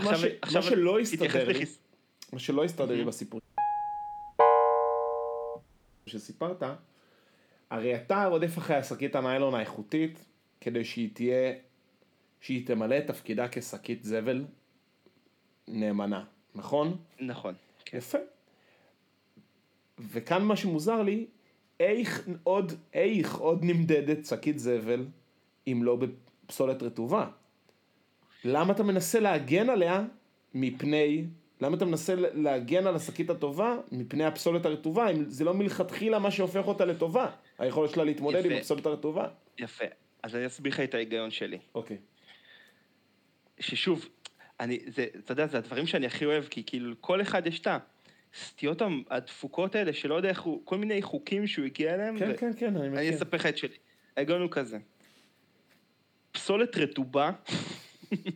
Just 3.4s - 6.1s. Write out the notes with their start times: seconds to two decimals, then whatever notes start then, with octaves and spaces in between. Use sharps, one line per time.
3.58 G#5
4.39 A#4 D5 F#5 G#5 B5 C6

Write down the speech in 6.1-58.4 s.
שסיפרת, הרי אתה רודף אחרי השקית הניילון האיכותית, כדי שהיא תהיה, שהיא תמלא את תפקידה כשקית זבל נאמנה, נכון? נכון. כן. יפה. וכאן מה שמוזר לי, איך עוד, איך עוד נמדדת שקית זבל אם לא בפסולת רטובה? למה אתה מנסה להגן עליה מפני, למה אתה מנסה להגן על השקית הטובה מפני הפסולת הרטובה, אם זה לא מלכתחילה מה שהופך אותה לטובה, היכולת שלה להתמודד עם יפה. הפסולת הרטובה? יפה. אז אני אסביר לך את ההיגיון שלי. אוקיי. ששוב, אני, זה, אתה יודע, זה הדברים שאני הכי אוהב, כי כאילו, כל אחד יש את הסטיות הדפוקות האלה, שלא יודע איך הוא, כל מיני חוקים שהוא הגיע אליהם. כן, ו- כן, כן, אני אני מכיר. אספר לך את שלי. ההיגיון הוא כזה. פסולת רטובה,